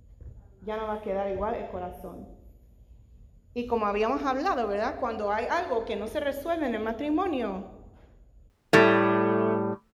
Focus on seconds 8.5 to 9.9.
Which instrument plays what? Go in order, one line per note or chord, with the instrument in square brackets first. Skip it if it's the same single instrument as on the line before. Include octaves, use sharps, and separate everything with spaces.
[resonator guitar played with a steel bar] A2 G3 [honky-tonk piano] A3